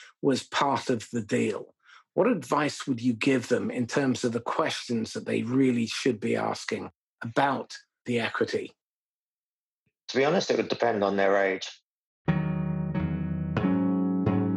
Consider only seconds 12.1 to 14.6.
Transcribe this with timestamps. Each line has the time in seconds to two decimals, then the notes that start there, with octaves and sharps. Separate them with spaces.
12.28 E2 D#3 F#3
12.95 E2 D#3 F#3
13.60 G#2 F#3 C#4
14.26 G#2 F#3 C#4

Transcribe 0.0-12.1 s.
was part of the deal, what advice would you give them in terms of the questions that they really should be asking about the equity? To be honest, it would depend on their age.